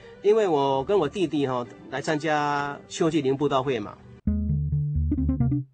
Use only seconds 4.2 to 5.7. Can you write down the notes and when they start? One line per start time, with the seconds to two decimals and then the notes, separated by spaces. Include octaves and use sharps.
4.27 D#2 G#3
4.49 D3
4.72 D3
4.95 D#2
5.12 D4
5.18 D2 C4
5.29 C4
5.40 C3 A#3
5.51 D4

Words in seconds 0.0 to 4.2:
因为我跟我弟弟哈来参加秋季灵布道会嘛。